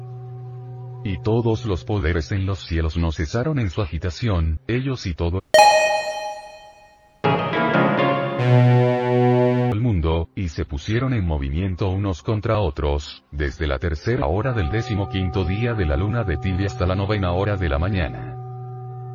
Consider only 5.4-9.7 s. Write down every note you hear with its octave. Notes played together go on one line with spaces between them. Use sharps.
D#5 G#5
A1 C#3 D#4 G#4 A#4 E5
D#5
E3 A3 A#3 D#4 E4
C#3 F3 G#3 A#3 C4 D4
C#3 F4 C#5
B2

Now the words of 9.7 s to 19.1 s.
el mundo, y se pusieron en movimiento unos contra otros, desde la tercera hora del décimo quinto día de la luna de tibia hasta la novena hora de la mañana.